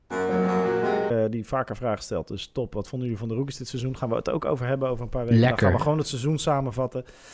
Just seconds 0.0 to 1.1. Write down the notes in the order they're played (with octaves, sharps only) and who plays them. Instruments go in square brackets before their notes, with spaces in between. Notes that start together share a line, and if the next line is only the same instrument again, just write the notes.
[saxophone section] F#2 [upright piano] A#3
[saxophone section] F2 [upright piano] F#3
[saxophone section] F2
[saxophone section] F#2 [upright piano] A#3
[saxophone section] A#2 [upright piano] F#4
[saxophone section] C3 [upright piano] G#3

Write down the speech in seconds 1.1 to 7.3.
eh, die vaker vragen stelt. Dus top. Wat vonden jullie van de rookies dit seizoen? Gaan we het ook over hebben over een paar weken. Dan Lekker. gaan we gewoon het seizoen samenvatten.